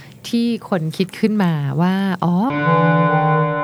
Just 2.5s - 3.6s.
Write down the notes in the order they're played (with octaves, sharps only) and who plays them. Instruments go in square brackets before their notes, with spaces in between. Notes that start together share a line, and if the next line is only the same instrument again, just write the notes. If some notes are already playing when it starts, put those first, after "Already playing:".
Already playing: [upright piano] D3
[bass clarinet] E3
D#3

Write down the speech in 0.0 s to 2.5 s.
ที่คนคิดขึ้นมาว่า อ๋อ